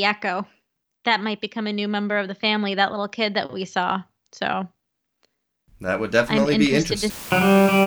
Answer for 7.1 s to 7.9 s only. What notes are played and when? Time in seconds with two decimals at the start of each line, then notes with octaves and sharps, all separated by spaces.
7.32 F#3
7.41 G3
7.69 G3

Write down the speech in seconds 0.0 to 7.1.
Echo. That might become a new member of the family. That little kid that we saw. So That would I'm definitely be interesting.